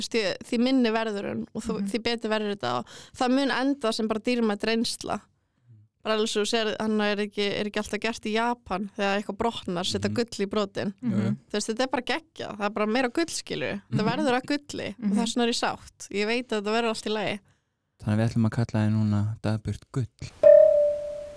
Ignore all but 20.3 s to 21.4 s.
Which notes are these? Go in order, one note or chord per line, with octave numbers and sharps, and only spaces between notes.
D5 D#5